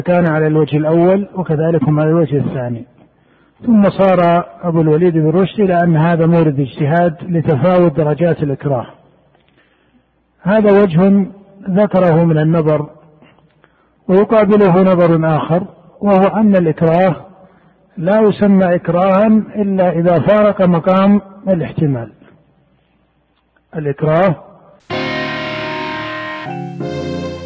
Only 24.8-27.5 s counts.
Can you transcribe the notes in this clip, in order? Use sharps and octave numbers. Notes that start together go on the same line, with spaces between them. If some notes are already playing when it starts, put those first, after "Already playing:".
D2 A2 C4 D#4 F4 F#4 D#5
C#3 F3 F#5 G5 E7
F2 D3 G#3 F4 C5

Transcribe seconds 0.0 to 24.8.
كان على الوجه الأول وكذلك هم على الوجه الثاني. ثم صار أبو الوليد بن رشد إلى أن هذا مورد اجتهاد لتفاوت درجات الإكراه. هذا وجه ذكره من النظر ويقابله نظر آخر وهو أن الإكراه لا يسمى إكراها إلا إذا فارق مقام الاحتمال. الإكراه